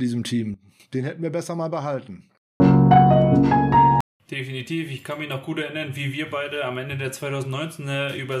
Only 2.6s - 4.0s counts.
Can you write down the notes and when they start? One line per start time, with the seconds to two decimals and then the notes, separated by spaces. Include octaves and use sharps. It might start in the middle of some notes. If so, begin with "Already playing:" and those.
Already playing: C#2 C#3 F#3 A#3
2.91 F#5
3.10 D#5
3.32 C#2 C#3 A#3
3.51 G#5
3.72 A#5